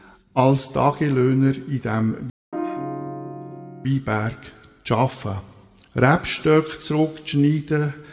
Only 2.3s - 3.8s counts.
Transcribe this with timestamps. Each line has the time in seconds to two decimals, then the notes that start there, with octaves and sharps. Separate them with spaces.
2.53 F#3 D#4 F4
2.76 C#3
3.01 C#3
3.25 F#3
3.49 F#3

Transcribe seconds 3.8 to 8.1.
Weinberg zu arbeiten? Rebstöcke zurückzuschneiden,